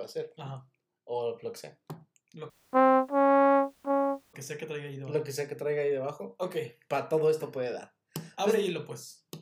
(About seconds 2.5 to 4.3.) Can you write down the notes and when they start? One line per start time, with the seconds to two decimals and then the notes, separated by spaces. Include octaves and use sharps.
2.74 C4
3.11 C#4
3.86 C#4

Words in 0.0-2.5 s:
hacer. Ajá. O lo que sea. Lo